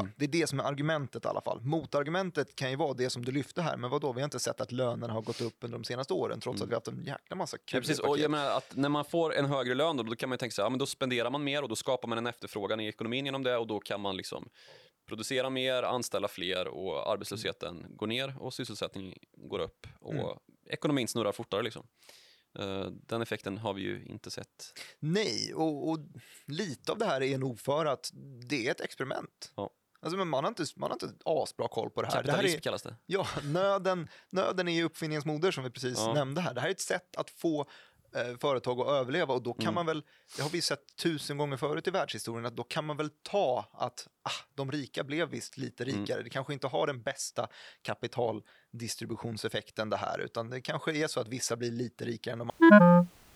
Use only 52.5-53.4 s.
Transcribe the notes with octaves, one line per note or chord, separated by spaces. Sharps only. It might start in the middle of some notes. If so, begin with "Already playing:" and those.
E4
G#3
F3